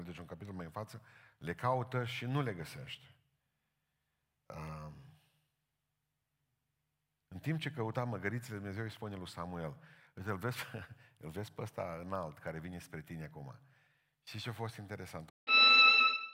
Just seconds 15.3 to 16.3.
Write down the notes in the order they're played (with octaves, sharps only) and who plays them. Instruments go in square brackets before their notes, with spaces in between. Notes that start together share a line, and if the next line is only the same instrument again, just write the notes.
[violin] E6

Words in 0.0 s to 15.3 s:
deci un capitol mai în față, le caută și nu le găsește. Uh, în timp ce căuta măgărițele, Dumnezeu îi spune lui Samuel, îl vezi, îl vezi pe ăsta înalt care vine spre tine acum. Și ce a fost interesant?